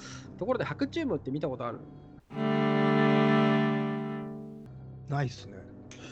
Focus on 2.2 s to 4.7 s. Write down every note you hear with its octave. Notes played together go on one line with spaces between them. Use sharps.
D3 G3 A3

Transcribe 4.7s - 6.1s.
ないっすね。